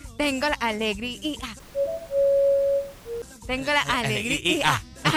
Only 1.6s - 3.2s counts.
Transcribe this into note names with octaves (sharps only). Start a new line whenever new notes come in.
C#5
E5
C#5
A#4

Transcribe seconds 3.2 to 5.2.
tengo la alegría.